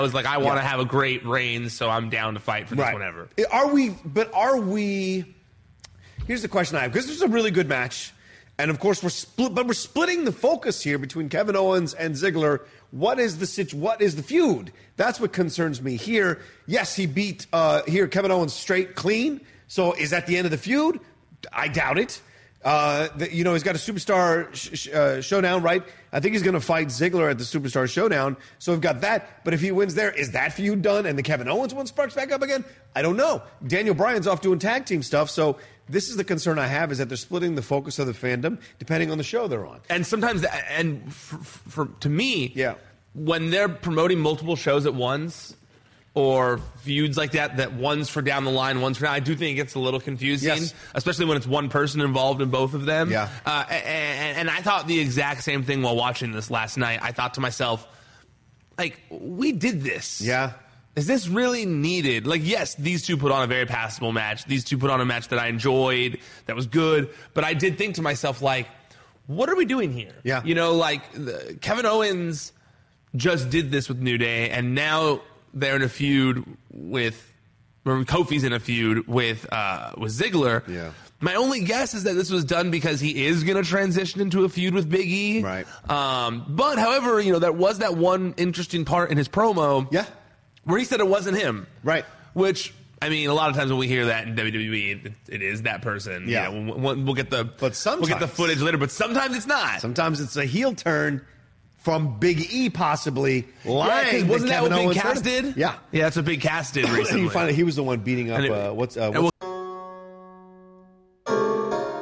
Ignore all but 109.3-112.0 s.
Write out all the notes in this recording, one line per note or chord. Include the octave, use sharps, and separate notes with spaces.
F#3
C#2 C3 A3 C4 A#4 D5
C#3 D#4 F4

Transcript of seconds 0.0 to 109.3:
Is like I want to Yeah. have a great reign, so I'm down to fight for this right. whenever. Are we? But are we? Here's the question I have because this is a really good match, and of course we're split. But we're splitting the focus here between Kevin Owens and Ziggler. What is the situ- What is the feud? That's what concerns me here. Yes, he beat uh, here Kevin Owens straight clean. So is that the end of the feud? I doubt it. Uh, the, you know, he's got a superstar sh- uh, showdown, right? I think he's going to fight Ziggler at the superstar showdown. So we've got that. But if he wins there, is that feud done? And the Kevin Owens one sparks back up again? I don't know. Daniel Bryan's off doing tag team stuff. So this is the concern I have is that they're splitting the focus of the fandom depending on the show they're on. And sometimes, and for, for, to me, Yeah. when they're promoting multiple shows at once or feuds like that, that one's for down the line, one's for now, I do think it gets a little confusing, Yes. especially when it's one person involved in both of them. Yeah. Uh, and, and I thought the exact same thing while watching this last night. I thought to myself, like, we did this. Yeah. Is this really needed? Like, yes, these two put on a very passable match. These two put on a match that I enjoyed, that was good. But I did think to myself, like, what are we doing here? Yeah. You know, like, the, Kevin Owens just did this with New Day, and now they're in a feud with, or Kofi's in a feud with, uh, with Ziggler. Yeah. My only guess is that this was done because he is going to transition into a feud with Big E. Right. Um, but, however, you know, there was that one interesting part in his promo Yeah. Where he said it wasn't him. Right. Which I mean, a lot of times when we hear that in WWE, it, it is that person. Yeah. You know, we'll, we'll get the But we'll get the sometimes- footage later, but sometimes it's not. Sometimes it's a heel turn from Big E, possibly Yeah, wasn't that Kevin what Big Owens Cass did? Yeah. yeah, that's what Big Cass did recently. you find out he was the one beating up it- uh, what's uh, what's well,